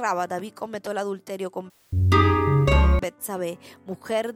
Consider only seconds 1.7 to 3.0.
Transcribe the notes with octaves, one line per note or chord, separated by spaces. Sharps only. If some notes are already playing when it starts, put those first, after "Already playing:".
F#2
D#4 G4 G#4
C#3
C#2 F3 C#5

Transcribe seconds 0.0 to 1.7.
Raba, David cometió el adulterio con